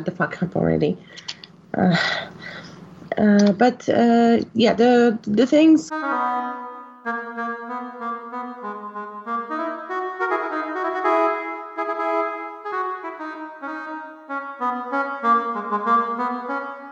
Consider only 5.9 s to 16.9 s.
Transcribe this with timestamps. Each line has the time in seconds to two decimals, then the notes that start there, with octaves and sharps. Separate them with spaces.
5.91 D#4
6.02 C#4
6.11 B3
7.06 A#3
7.37 A#3
7.69 B3
8.00 A#3
8.32 B3
8.63 G#3
8.95 G#3
9.26 A#3
9.50 D#4
9.58 E4
9.89 F#4
10.20 F#4 A#4
10.31 E4 G#4
10.42 E4
10.51 D#4
10.75 F#4
10.83 E4
10.94 F#4
11.04 E4 G#4
11.77 E4 G#4
11.88 E4 G#4
11.98 E4 G#4
12.65 G#4
12.72 F#4
13.04 E4
13.19 D#4
13.62 C#4
13.67 D#4
14.29 C#4
14.60 B3
14.92 C#4
15.23 A#3
15.55 G#3
15.71 G#3
15.86 A#3
16.18 B3
16.49 C#4